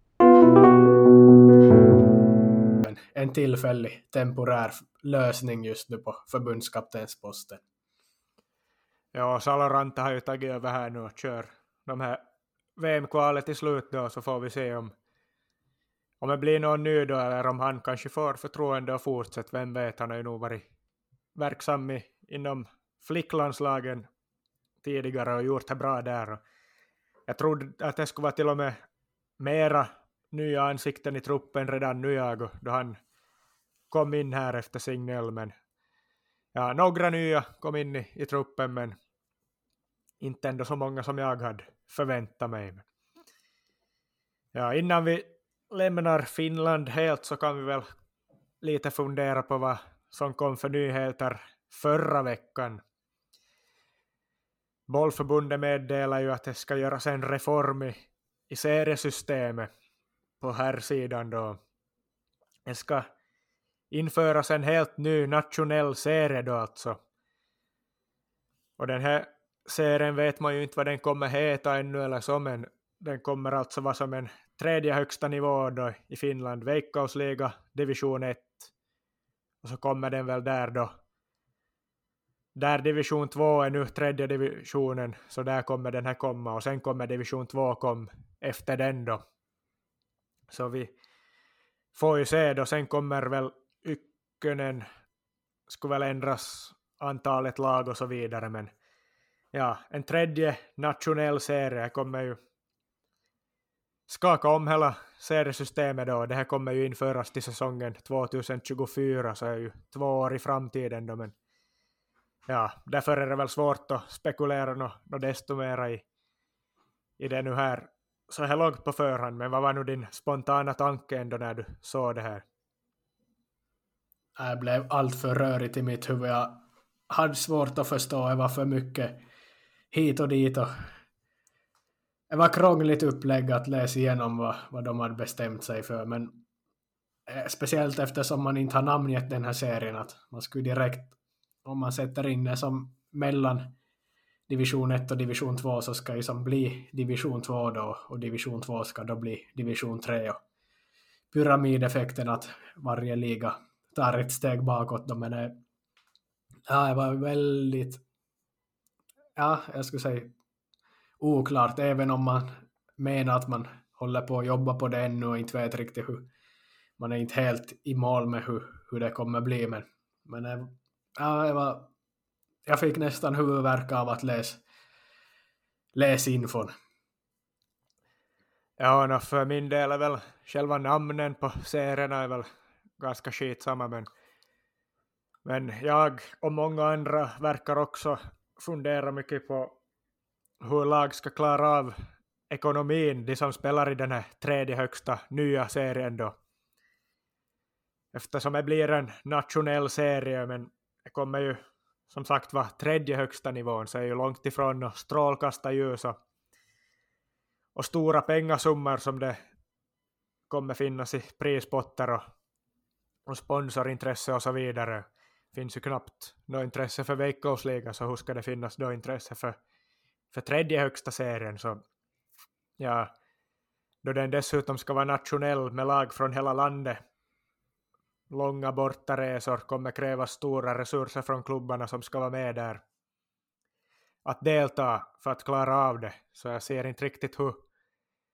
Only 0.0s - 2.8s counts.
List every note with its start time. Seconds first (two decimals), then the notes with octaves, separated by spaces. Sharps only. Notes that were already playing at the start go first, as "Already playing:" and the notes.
0.20 B3 F4
0.42 B2 E4
0.56 G4
0.64 B2 F#4
0.85 B3
1.05 B2
1.28 B2
1.49 B3
1.70 A2
1.92 A2